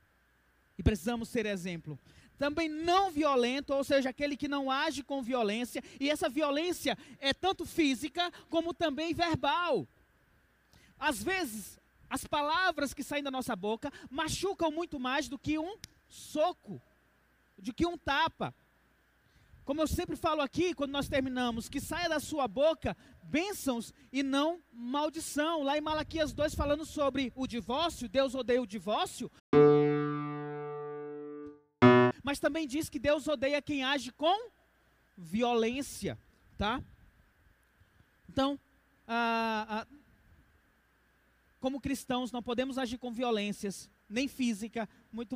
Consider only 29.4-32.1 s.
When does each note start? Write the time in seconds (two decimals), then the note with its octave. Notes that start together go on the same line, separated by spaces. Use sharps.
29.53 D3
31.82 B2